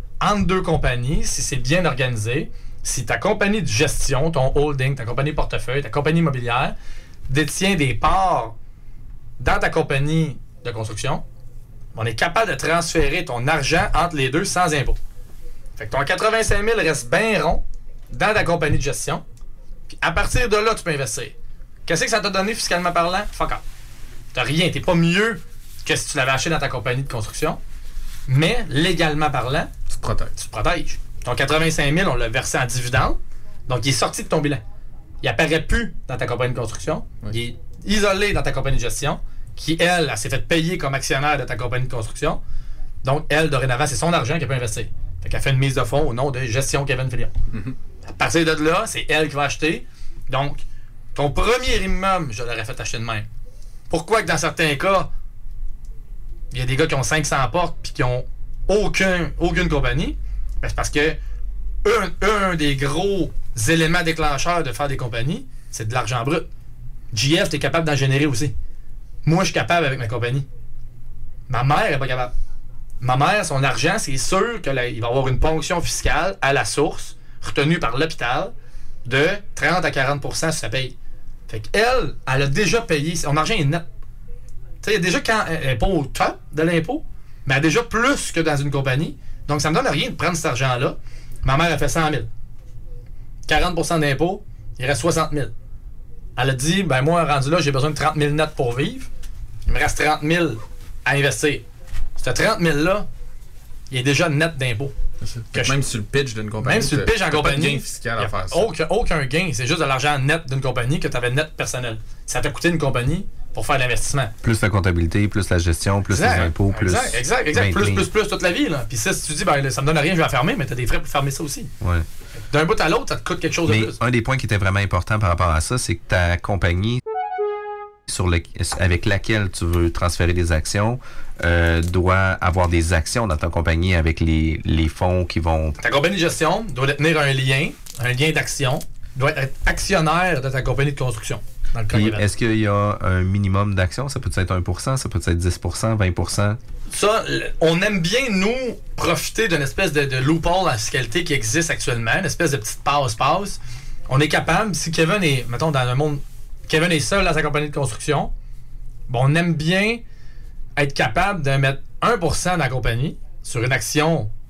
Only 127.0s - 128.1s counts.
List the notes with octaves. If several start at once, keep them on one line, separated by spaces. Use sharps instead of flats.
A4
F#5
G#5
F#5
G#4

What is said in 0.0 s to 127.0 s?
entre deux compagnies, si c'est bien organisé, si ta compagnie de gestion, ton holding, ta compagnie portefeuille, ta compagnie immobilière détient des parts dans ta compagnie de construction, on est capable de transférer ton argent entre les deux sans impôt. Fait que ton 85 000 reste bien rond dans ta compagnie de gestion. Puis à partir de là, tu peux investir. Qu'est-ce que ça t'a donné fiscalement parlant? Fuck off. T'as rien. T'es pas mieux que si tu l'avais acheté dans ta compagnie de construction. Mais légalement parlant, tu te protèges. Tu te protèges. Ton 85 000, on l'a versé en dividende. Donc, il est sorti de ton bilan. Il apparaît plus dans ta compagnie de construction. Il est isolé dans ta compagnie de gestion, qui, elle, elle, s'est fait payer comme actionnaire de ta compagnie de construction. Donc, elle, dorénavant, c'est son argent qu'elle peut investir. Fait qu'elle fait une mise de fonds au nom de Gestion Kevin Filion. À partir de là, c'est elle qui va acheter. Donc, ton premier immeuble, je l'aurais fait acheter de même. Pourquoi que dans certains cas, il y a des gars qui ont 500 portes puis qui ont aucun, aucune compagnie? Ben, c'est parce que un, des gros éléments déclencheurs de faire des compagnies, c'est de l'argent brut. JF, tu es capable d'en générer aussi. Moi, je suis capable avec ma compagnie. Ma mère n'est pas capable. Ma mère, son argent, c'est sûr qu'il va avoir une ponction fiscale à la source, retenue par l'hôpital, de 30 à 40% si ça paye. Fait qu'elle, elle a déjà payé. Son argent est net. Tu sais, déjà quand elle n'est pas au top de l'impôt, mais elle a déjà plus que dans une compagnie. Donc, ça me donne rien de prendre cet argent-là. Ma mère a fait 100 000. 40% d'impôt, il reste 60 000. Elle a dit, ben moi, rendu là, j'ai besoin de 30 000 net pour vivre. Il me reste 30 000 à investir. Ce 30 000-là, il est déjà net d'impôt. Même sur le pitch d'une compagnie. Même sur le pitch en t'as pas de compagnie. gain fiscal à faire ça. Aucun, aucun gain. C'est juste de l'argent net d'une compagnie que tu avais net personnel. Ça t'a coûté une compagnie pour faire l'investissement. Plus la comptabilité, plus la gestion, plus Exact. les impôts, plus. Exact, exact, exact. Plus, plus, plus toute la vie. Là. Puis ça, si tu dis, ben, ça me donne rien, je vais la fermer, mais tu as des frais pour fermer ça aussi. Ouais. D'un bout à l'autre, ça te coûte quelque chose Mais de plus. un des points qui était vraiment important par rapport à ça, c'est que ta compagnie